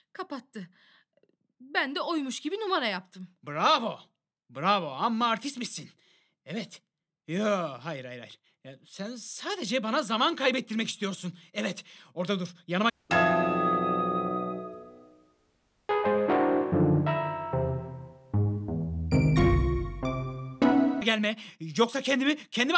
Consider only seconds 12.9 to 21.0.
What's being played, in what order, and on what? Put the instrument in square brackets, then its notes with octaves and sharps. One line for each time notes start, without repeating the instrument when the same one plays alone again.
[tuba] B1 [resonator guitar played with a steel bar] F2 [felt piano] E5 G#6 E7 [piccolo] D#6
[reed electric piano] G#4 B4
G#3 C5 D#5
D4 E4 F#4 A#4 C5 G5
F#2 D3 D#3 F3
E5 A#5 B5 E6
E2 C3 C4
[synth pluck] G#2
E2
G#1 C#2 C3 D#3 D7
G1 C2 F4 C#6 A#6
C3 D6
B3 C#4 D#4 E5 F#5 B5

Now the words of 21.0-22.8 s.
gelme. Yoksa kendimi kendime